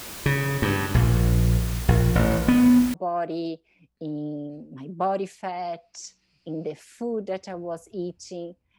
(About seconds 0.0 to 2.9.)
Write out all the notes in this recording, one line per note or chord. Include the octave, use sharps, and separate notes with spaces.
C#3
G2
A#1
A#1
A1
B3